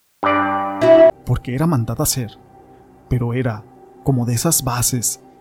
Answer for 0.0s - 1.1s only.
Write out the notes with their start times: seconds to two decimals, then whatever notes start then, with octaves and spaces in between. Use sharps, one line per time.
0.23 G2 D5
0.81 E4 F#4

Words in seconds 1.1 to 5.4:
porque era mandada a hacer, pero era como de esas bases,